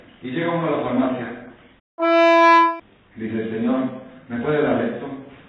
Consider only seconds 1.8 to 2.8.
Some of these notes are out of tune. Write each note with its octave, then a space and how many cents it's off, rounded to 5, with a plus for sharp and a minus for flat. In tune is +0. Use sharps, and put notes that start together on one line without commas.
E4 +25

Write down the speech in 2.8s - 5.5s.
dice, Señor, ¿me puede dar esto?